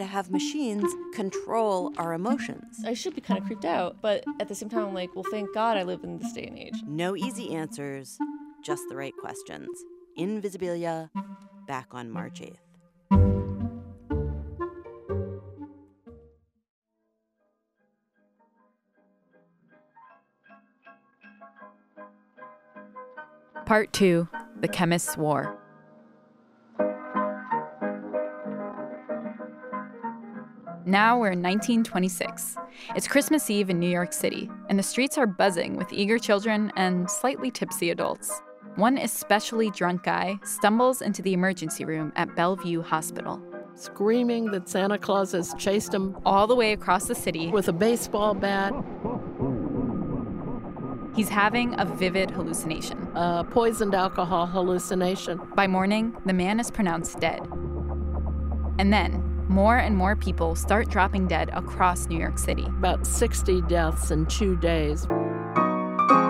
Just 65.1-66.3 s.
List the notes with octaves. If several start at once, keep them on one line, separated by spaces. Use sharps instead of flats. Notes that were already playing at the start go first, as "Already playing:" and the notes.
Already playing: A2 E3 A3 D4 F4
F#3 B3 D#4 C#6 D#6
D6
F3 G#3 C4 C#6 D#6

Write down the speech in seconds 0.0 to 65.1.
to have machines control our emotions? I should be kind of creeped out, but at the same time, I'm like, well, thank God I live in this day and age. No easy answers, just the right questions. Invisibilia, back on March 8th. Part 2 The Chemist's War. Now we're in 1926. It's Christmas Eve in New York City, and the streets are buzzing with eager children and slightly tipsy adults. One especially drunk guy stumbles into the emergency room at Bellevue Hospital. Screaming that Santa Claus has chased him all the way across the city with a baseball bat. Oh, He's having a vivid hallucination. A poisoned alcohol hallucination. By morning, the man is pronounced dead. And then, more and more people start dropping dead across New York City. About 60 deaths in two days.